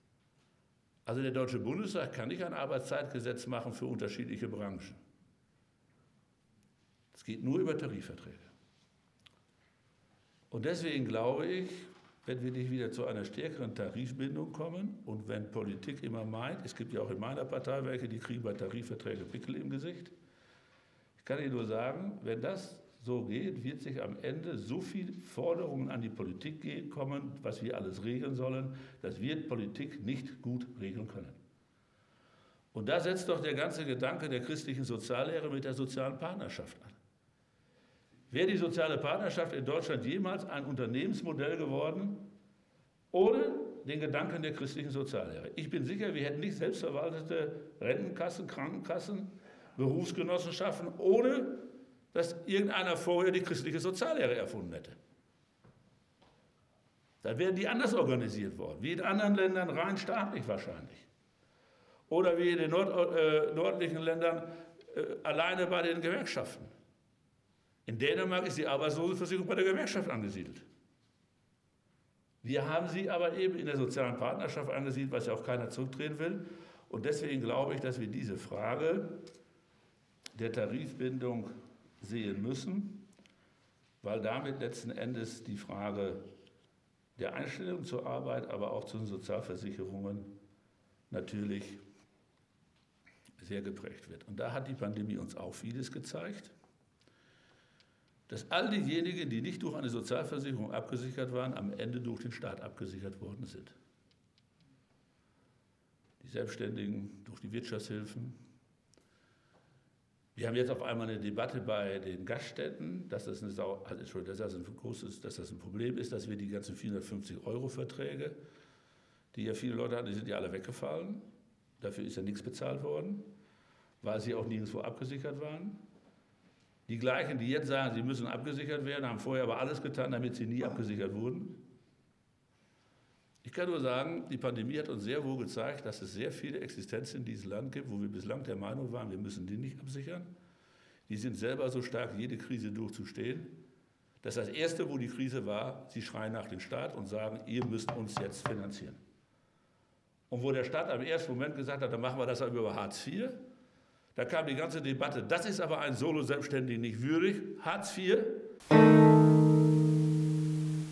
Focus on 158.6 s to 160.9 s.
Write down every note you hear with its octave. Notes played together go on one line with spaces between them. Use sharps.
D#3 A3